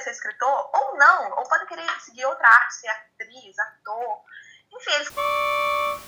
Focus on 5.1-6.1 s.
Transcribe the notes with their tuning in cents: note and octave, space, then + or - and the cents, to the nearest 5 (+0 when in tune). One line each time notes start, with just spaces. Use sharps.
D5 +0 C#6 +0 E6 -20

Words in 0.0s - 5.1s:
ser escritor, ou não, ou podem querer seguir outra arte, ser atriz, ator enfim, eles